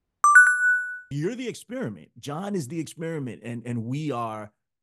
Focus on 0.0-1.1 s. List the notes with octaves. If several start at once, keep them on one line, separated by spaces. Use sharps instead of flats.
D6
F#6
F#6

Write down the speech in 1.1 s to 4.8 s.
You're the experiment. John is the experiment, and and we are